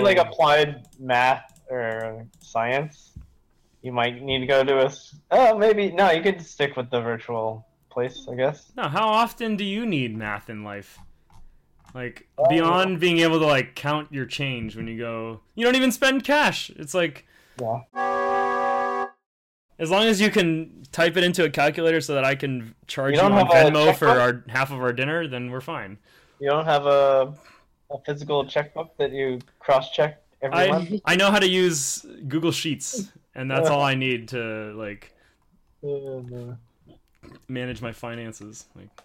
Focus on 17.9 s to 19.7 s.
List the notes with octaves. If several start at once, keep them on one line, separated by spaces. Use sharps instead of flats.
B3 G4 C#5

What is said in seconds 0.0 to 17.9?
like applied math or science. You might need to go to a. Oh, maybe no. You could stick with the virtual place, I guess. No, how often do you need math in life? Like Oh. beyond being able to like count your change when you go, you don't even spend cash. It's like Yeah.